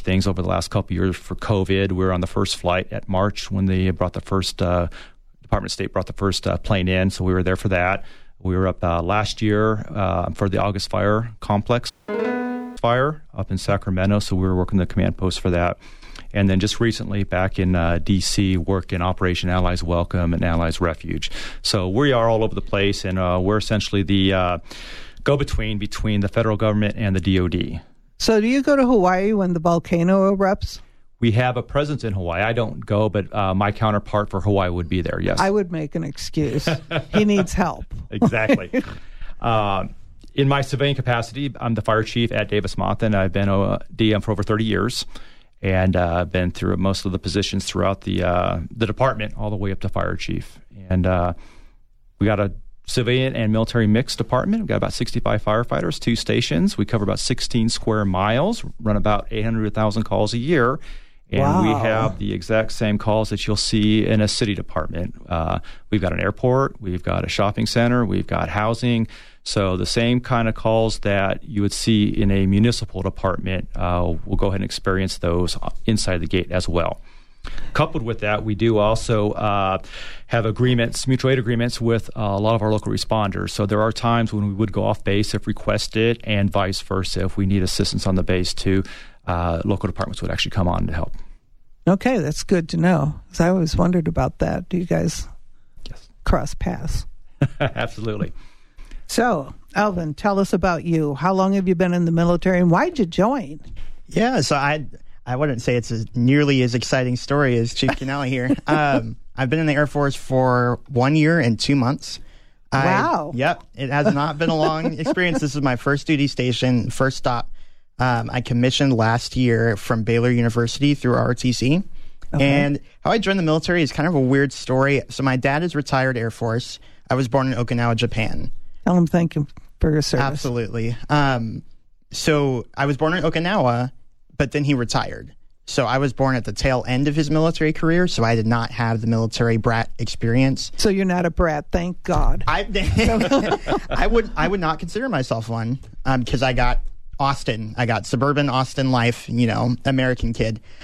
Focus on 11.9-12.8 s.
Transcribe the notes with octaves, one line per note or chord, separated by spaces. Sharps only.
G#3
A#3
A3
B3